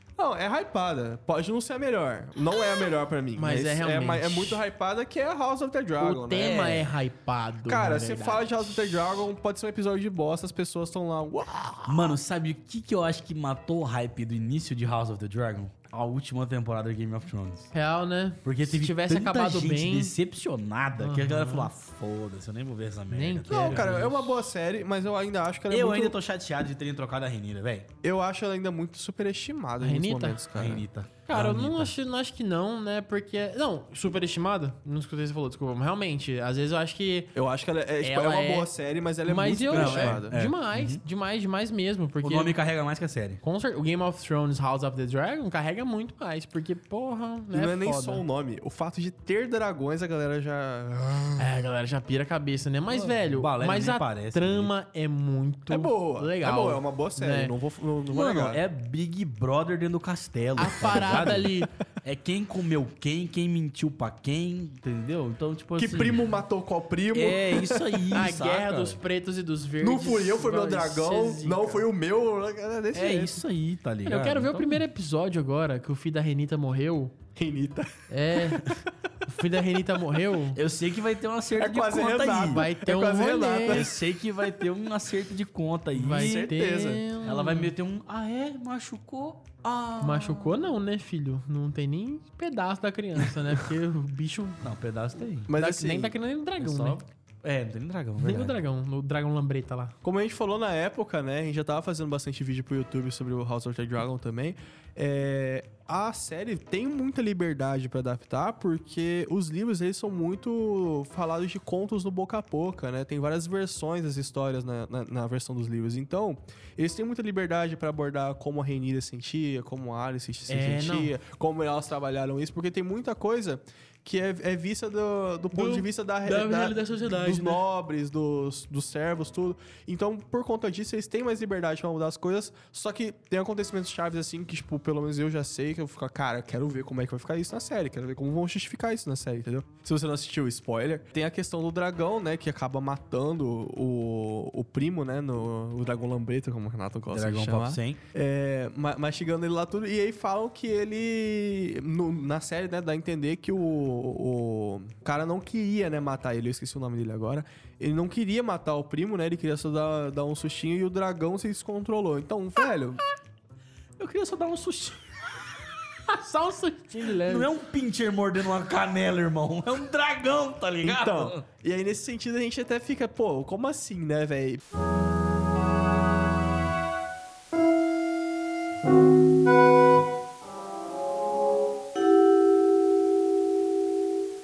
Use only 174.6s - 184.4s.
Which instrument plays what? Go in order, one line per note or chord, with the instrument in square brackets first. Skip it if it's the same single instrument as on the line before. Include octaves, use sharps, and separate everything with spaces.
[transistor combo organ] E2 [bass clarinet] F#3 [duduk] G#4
[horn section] E4 C#5 F#5
[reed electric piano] E4 [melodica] F5
[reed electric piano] D#3 C4 F#4
[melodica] B4 F#5
[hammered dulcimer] G3 G4 A4
F3 E4
C#3 F3
G#3
C#3 G3 G#4
G3 F#5 G#5 C6
[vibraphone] E4 G4 A4 F#5